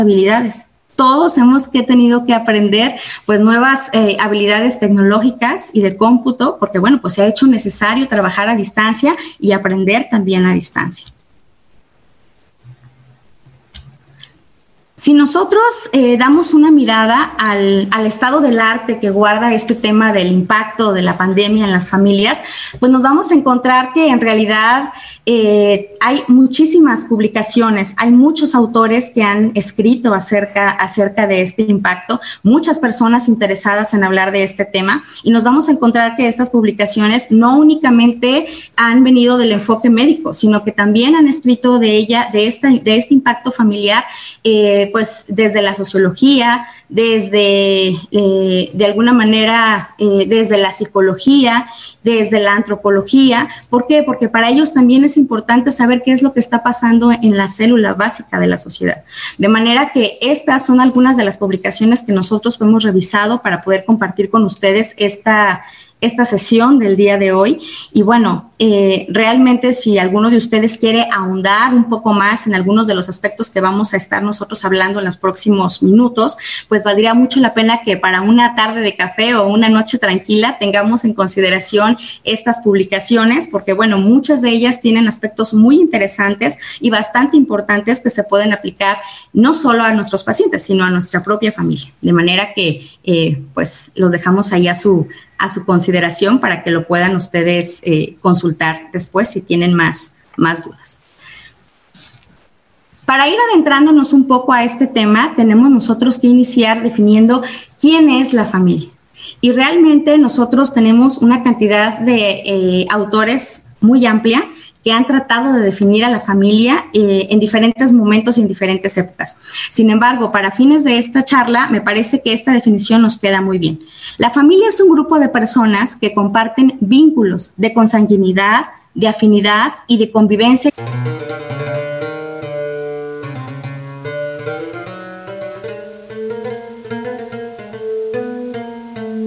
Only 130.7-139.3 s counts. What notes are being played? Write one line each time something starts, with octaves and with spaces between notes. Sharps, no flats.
A#2
C3
B2
D#3
D3
D#3
D3
C#3
D3
C#3
D3
D#3
D3
C#3
C3
C#3
C#3
D3
D3
D#3
E3
F3
F#3
G3
F#3
G3
A3
G#3
A3
A#3
B3
A#3
A3
A#3
B3
A#3
A#3
G#3
A3
B3
A#3
A3